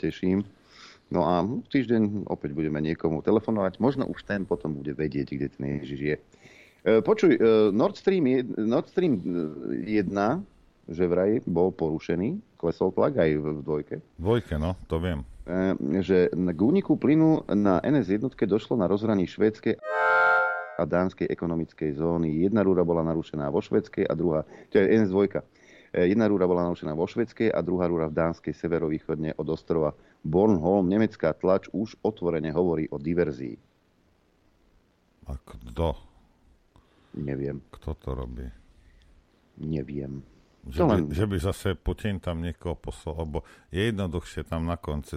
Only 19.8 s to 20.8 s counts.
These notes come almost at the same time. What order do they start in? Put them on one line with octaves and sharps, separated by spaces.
D#5 C5 A4 F#5 F5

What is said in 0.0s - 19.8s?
teším. No a týždeň opäť budeme niekomu telefonovať. Možno už ten potom bude vedieť, kde ten Ježiš je. E, počuj, e, Nord Stream, Nord Stream 1, e, že vraj bol porušený, klesol tlak aj v dvojke. Dvojke, no, to viem. Že k úniku plynu na NS jednotke došlo na rozhraní švédskej